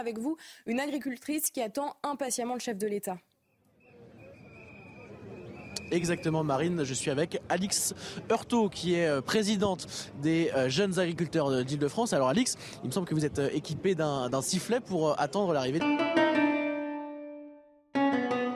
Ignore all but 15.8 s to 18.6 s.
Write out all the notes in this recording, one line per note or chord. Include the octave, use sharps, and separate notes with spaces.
D4
E4
D#4
D4
C#4
B3
B3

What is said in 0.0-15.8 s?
Avec vous, une agricultrice qui attend impatiemment le chef de l'État. Exactement, Marine. Je suis avec Alix Heurtaud, qui est euh, présidente des euh, jeunes agriculteurs d'Île-de-France. Alors, Alix, il me semble que vous êtes euh, équipée d'un sifflet pour attendre l'arrivée